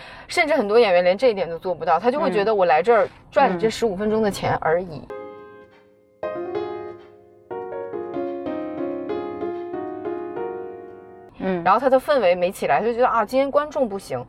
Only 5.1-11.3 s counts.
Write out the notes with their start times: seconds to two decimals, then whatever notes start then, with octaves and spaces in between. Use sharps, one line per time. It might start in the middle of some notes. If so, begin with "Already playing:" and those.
Already playing: G#4 C5
6.23 C5 D#5
6.35 F4
6.45 F#4
6.55 F4 G#4
7.51 F#4 A#4
7.72 A#4 C#5
7.93 F4 G#4
8.14 C#4 F4
8.46 C4 D#4
8.77 C#4 F4
9.09 F4 G#4
9.41 F4 G#4
9.73 D#4 F#4
10.05 F4 G#4
10.36 F#4 A#4